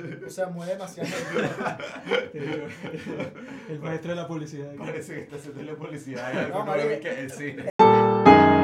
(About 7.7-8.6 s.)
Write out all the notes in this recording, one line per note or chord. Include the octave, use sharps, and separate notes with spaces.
A#2 G3 A4 A5
F#2 D#3 G#3 G#4 G#5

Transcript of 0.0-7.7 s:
o sea, mueve demasiado. Te digo, el maestro de la publicidad. Parece que está haciendo la publicidad. No, y que el cine.